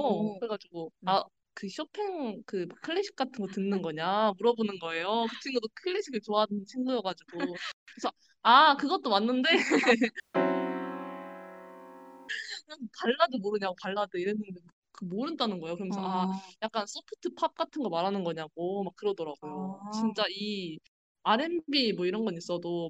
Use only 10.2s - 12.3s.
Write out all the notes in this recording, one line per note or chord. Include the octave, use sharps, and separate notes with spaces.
F#3 C4 C#4 E4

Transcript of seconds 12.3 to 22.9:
발라드 모르냐고 발라드 이랬는데 그 모른다는 거예요. 그러면서 아 어, 약간 soft pop 같은 거 말하는 거냐고 막 그러더라고요. 아, 진짜 이 R&B 뭐 이런 건 있어도.